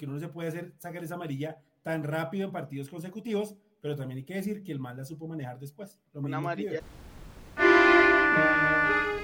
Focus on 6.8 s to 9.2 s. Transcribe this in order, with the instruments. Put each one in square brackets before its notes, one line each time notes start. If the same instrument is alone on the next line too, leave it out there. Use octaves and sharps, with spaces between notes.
[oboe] D4 [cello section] E4 F4 G4
[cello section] D#3
G#4